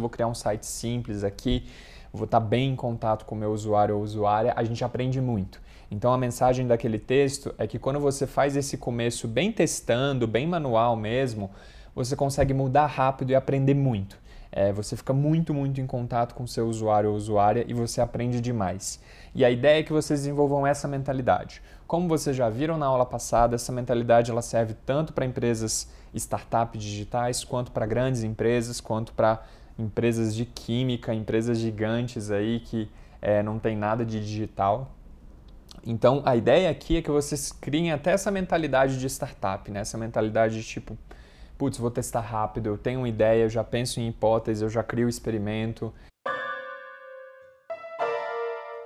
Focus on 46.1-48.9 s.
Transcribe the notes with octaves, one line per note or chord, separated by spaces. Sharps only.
C5 C#5 D6 F#6 G#6 A6
E5
A#4 D5 E5 F5 A5 B5